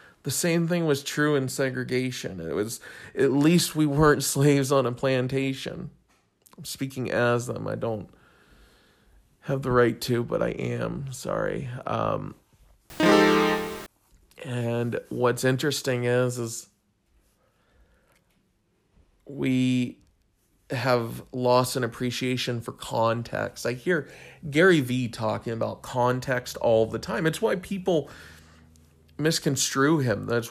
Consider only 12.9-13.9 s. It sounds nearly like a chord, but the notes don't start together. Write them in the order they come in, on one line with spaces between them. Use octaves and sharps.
D#4 F3 G#3 G4 A4